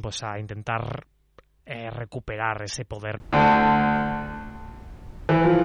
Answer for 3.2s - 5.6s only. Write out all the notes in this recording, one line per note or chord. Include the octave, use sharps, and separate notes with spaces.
D2 D3
E3
F3